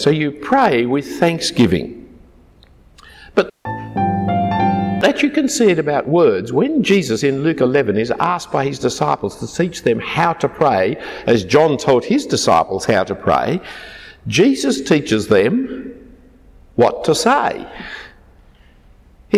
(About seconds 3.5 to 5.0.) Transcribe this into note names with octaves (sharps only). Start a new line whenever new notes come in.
A1 A5
G2 F3 G5
A1 F5
A5
G2 F3 G5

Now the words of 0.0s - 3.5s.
So you pray with thanksgiving. But